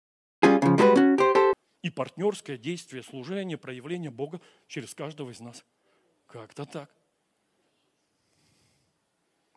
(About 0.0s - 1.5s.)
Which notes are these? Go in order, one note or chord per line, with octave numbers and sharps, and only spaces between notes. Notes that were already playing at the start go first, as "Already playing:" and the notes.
G3 C#4 F4 G#4
C#3 F3
G3 G#3 F#4 A4 B4
C#4 F#4
G4 C5
G4 A4 C5